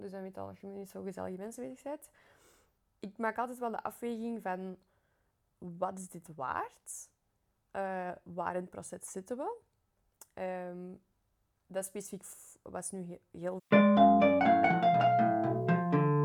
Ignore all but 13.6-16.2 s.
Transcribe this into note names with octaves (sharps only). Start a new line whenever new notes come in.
G#3 D5
F#2 F5
F#2 D5
F#5
A2 F5
F#5
F3
F5
B1
F5
A2
B1
F3
D3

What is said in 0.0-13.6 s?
Dus dan weet je al dat je niet zo gezellige mensen bezig bent. Ik maak altijd wel de afweging van... Wat is dit waard? Eh, waar in het proces zitten we? Ehm, dat specifiek was nu he- heel